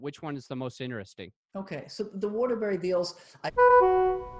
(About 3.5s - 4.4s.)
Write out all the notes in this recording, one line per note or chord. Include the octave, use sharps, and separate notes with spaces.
B4
B4
F#4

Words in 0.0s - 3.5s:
which one is the most interesting okay so the waterbury deals i